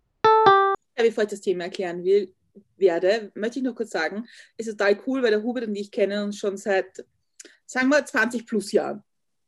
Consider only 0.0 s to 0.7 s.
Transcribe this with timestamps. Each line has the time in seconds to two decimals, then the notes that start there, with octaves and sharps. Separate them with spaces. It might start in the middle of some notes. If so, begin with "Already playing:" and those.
0.24 A4
0.46 G4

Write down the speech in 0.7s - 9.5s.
Ja, bevor ich das Thema erklären will, werde, möchte ich noch kurz sagen, es ist total cool, weil der Hubert und ich kennen uns schon seit, sagen wir, 20 plus Jahren.